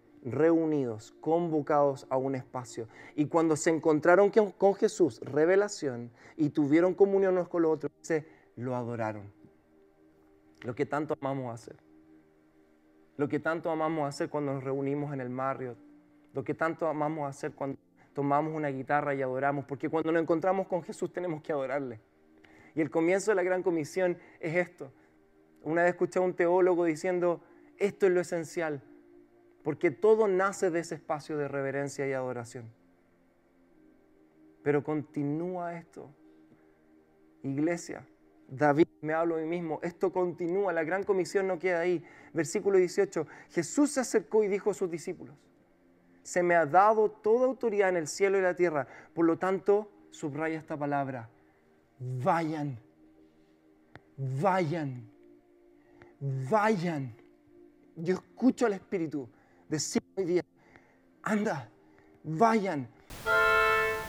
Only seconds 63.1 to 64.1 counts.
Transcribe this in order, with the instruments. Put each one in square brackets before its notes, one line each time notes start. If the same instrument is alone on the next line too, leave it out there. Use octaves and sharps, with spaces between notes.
[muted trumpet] A4 [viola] C5 E5 [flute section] F6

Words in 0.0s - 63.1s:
reunidos, convocados a un espacio. Y cuando se encontraron con Jesús, revelación, y tuvieron comunión unos con los otros, se lo adoraron. Lo que tanto amamos hacer. Lo que tanto amamos hacer cuando nos reunimos en el Marriott. Lo que tanto amamos hacer cuando tomamos una guitarra y adoramos. Porque cuando nos encontramos con Jesús tenemos que adorarle. Y el comienzo de la gran comisión es esto. Una vez escuché a un teólogo diciendo, esto es lo esencial porque todo nace de ese espacio de reverencia y adoración. Pero continúa esto. Iglesia, David, me hablo a mí mismo, esto continúa, la gran comisión no queda ahí. Versículo 18, Jesús se acercó y dijo a sus discípulos, se me ha dado toda autoridad en el cielo y la tierra, por lo tanto, subraya esta palabra, vayan, vayan, vayan. Yo escucho al Espíritu decir hoy día, anda, vayan